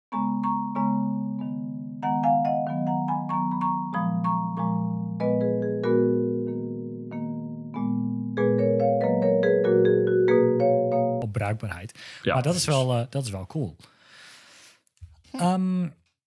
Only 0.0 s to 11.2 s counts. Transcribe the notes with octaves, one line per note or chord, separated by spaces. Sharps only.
C#3 G#3 B3 A#5 C#6
A#5 C#6
C#3 G#3 B3 A#5 C#6
D#3 G#3 B3
D#3 G#3 B3 F#5 A#5
F5 G#5
D#5 F#5
D#3 F#3 B3
F#5 A#5
G#5 B5
D#3 F#3 B3 A#5 C#6
B5
A#5 C#6
A#2 F3 G#3 B5 D#6
A#5 C#6
A#2 F3 G#3 A#5 C#6
A#2 G#3 B3 B4 D#5
G#4 B4
G#4
A#2 G#3 B3 F#4 A#4
D#3 A#3
D#3 A#3
A#2 G#3 B3
A#2 G#3 B3 G#4 B4
A#4 C#5
C#5 F5
A#2 F#3 A#3 B4 D#5
A#4 C#5
G#4 B4
A#2 F#3 A#3 F#4 A#4
G#4
F#4
B2 A#3 G#4 B4
C#5 F5
B2 A#3 C#5 F5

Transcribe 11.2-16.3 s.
op bruikbaarheid. maar dat is, wel, uh, dat is wel cool. Um,